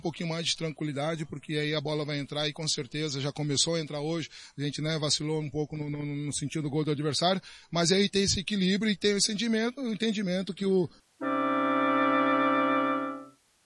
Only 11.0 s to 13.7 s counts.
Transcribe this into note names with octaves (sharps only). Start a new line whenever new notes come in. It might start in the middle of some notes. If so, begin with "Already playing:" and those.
C3 C#4 D#4 D5 E5